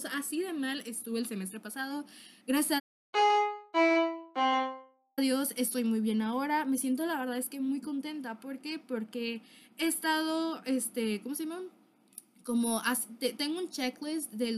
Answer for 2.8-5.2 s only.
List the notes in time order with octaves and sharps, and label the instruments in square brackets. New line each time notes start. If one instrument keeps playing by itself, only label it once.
[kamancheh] G#4
E4
C4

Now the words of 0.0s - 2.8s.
sea, así de mal estuve el semestre pasado. Gracias